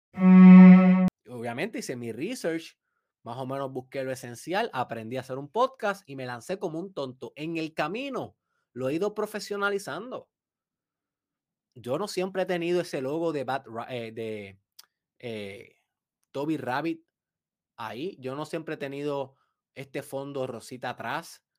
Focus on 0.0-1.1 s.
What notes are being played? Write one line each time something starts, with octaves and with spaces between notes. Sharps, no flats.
F#3